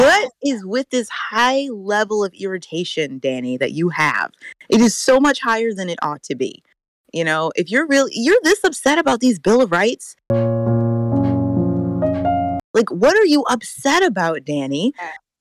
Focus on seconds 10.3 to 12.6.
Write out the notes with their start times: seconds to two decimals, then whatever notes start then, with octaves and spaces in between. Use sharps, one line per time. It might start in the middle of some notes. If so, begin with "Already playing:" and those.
Already playing: A#2 C#5
10.66 A#2
11.12 F#2
11.57 F3
12.02 F#2 D#5
12.25 F5